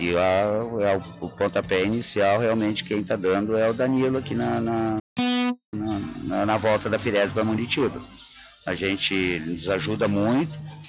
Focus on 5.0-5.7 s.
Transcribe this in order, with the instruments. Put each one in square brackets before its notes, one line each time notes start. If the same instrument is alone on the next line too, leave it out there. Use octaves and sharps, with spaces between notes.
[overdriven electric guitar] B3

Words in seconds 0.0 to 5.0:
E a, o pontapé inicial, realmente, quem está dando é o Danilo aqui na, na,